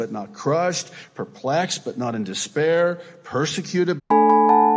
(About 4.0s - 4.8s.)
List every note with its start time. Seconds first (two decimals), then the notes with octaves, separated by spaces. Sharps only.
4.10 A3 D4 A4 G#5 B5
4.29 G#5 B5
4.49 F#5 A5